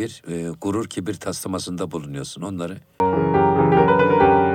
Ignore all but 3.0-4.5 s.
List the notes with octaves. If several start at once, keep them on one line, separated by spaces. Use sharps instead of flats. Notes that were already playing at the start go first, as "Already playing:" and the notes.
Already playing: F#2 A#4
C#3 E3
F#2 G4
C#3 E3
G4
F#2 A#4
B4
D3 B4
A#4
F#2 G4